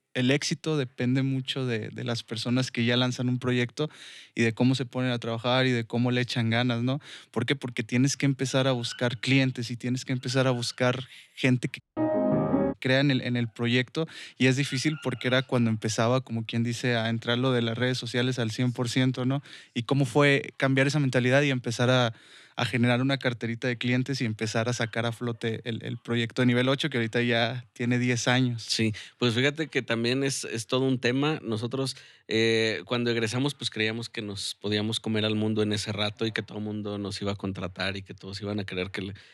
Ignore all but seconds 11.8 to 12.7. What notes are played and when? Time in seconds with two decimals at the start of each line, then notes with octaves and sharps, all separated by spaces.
11.97 A#2 D#4
12.14 G#3 C4
12.31 D#2
12.49 D#3 G3 C#4